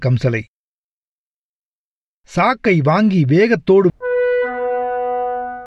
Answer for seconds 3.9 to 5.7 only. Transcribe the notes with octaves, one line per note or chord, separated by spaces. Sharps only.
B4
B3